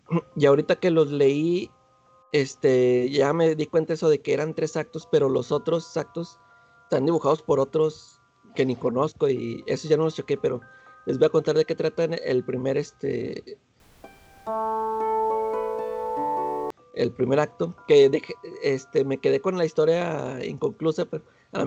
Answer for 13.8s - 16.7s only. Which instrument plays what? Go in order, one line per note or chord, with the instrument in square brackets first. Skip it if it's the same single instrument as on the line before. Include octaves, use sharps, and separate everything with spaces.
[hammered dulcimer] G5
A3
A4
C#5
B4
A5
D3
F#4